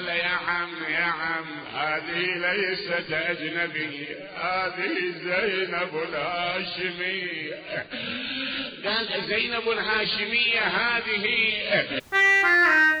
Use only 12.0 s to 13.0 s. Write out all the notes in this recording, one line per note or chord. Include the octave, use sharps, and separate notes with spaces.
G4
F4
D#4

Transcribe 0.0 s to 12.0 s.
يا عم يا عم هذه ليست أجنبية هذه زينب الهاشمية قال زينب الهاشمية هذه.